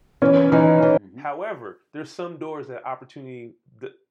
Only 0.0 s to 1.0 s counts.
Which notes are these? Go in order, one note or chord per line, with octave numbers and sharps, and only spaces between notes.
E3 C#4
E3 D#4
E3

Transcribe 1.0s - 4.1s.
Mm-hmm. however there's some doors that opportunity that,